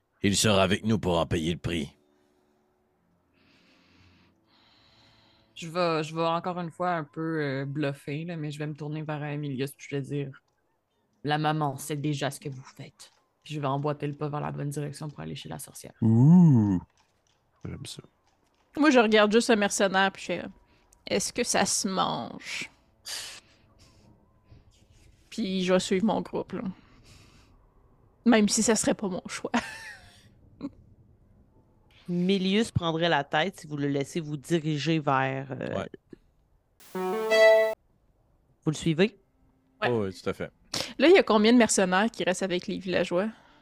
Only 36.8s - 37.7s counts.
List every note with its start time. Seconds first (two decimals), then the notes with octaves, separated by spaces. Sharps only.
36.95 F#3
37.13 A3
37.30 A3 E5